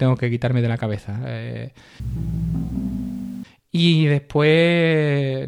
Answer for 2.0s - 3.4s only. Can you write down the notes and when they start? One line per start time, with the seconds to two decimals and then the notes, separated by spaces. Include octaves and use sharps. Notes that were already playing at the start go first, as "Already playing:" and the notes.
Already playing: B1 A2
2.16 E3
2.54 A3 C4
2.74 G3 B3